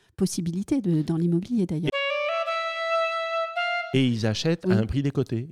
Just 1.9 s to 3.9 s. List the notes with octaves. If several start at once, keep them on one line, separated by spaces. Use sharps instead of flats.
C#5
D5
E5
E5
F5